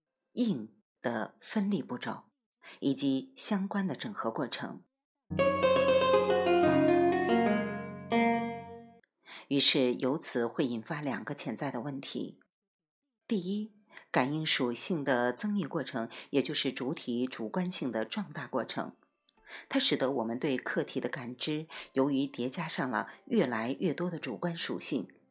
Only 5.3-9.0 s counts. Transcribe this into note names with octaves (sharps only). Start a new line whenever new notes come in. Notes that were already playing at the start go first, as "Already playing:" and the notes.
Already playing: F#2 D#3
C#5
C5
C#5
C5
C5
G#4
F#4
F4
F#2 C#3 D#4
F4
F#4
A#3
G#3
A#3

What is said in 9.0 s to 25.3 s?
于是，由此会引发两个潜在的问题：第一，感应属性的增益过程，也就是主体主观性的壮大过程，它使得我们对客体的感知，由于叠加上了越来越多的主观属性，